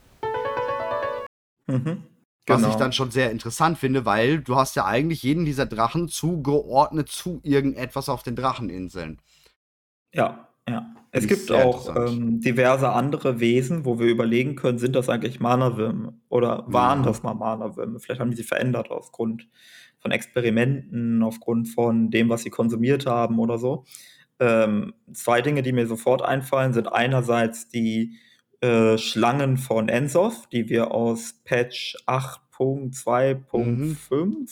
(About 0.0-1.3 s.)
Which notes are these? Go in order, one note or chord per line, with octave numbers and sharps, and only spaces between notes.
A4
B4
C#5
B4
C#5
E5
D5
C#5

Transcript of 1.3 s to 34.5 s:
Mhm. Genau. Was ich dann schon sehr interessant finde, weil du hast ja eigentlich jeden dieser Drachen zugeordnet zu irgendetwas auf den Dracheninseln. Ja, ja. Es gibt auch ähm, diverse andere Wesen, wo wir überlegen können, sind das eigentlich Mana-Würme oder waren ja. das mal Mana-Würme? Vielleicht haben die sich verändert aufgrund von Experimenten, aufgrund von dem, was sie konsumiert haben oder so. Ähm, zwei Dinge, die mir sofort einfallen, sind einerseits die äh, Schlangen von Ensoff, die wir aus Patch 8.2.5 mhm.